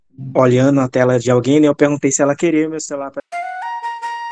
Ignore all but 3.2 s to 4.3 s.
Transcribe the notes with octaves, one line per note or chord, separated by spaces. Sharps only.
F5
F#5
A#5
A#5
A#5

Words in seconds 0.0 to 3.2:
olhando a tela de alguém, e eu perguntei se ela queria meu celular para